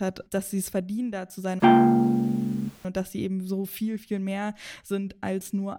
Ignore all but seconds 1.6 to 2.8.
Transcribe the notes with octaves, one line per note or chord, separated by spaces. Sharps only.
C#2 A#3 F4 G5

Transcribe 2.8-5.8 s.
und dass sie eben so viel, viel mehr sind als nur